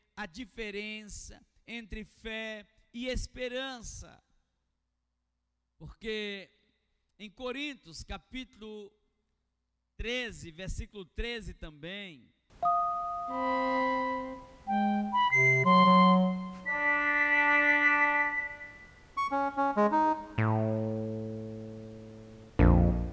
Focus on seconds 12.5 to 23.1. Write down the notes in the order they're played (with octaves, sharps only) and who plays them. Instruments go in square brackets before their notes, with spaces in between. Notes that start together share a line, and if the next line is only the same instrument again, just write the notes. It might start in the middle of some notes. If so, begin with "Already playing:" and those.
[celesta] F5 D#6
[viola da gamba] C4 [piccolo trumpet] B5
[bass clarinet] G#3 [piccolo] G5
[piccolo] B5
[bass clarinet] C3 [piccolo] C7
[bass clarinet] F#3 [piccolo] C6
[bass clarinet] F#3
[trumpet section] D4 [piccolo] B6
[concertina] C#6
C#4
C#4
G#3
D#4
[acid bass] A2
[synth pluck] A#1 [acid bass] F2